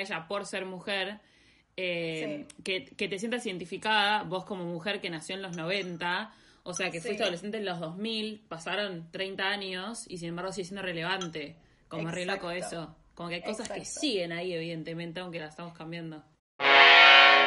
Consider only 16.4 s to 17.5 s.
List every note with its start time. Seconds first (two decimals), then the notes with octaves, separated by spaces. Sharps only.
16.61 E2 C#3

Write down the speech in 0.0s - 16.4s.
ella por ser mujer, eh, que, que te sientas identificada, vos como mujer que nació en los 90, o sea, que Sí. fuiste adolescente en los 2000, pasaron 30 años y sin embargo sigue siendo relevante. Como re loco eso. Como que hay cosas que siguen ahí, evidentemente, aunque las estamos cambiando.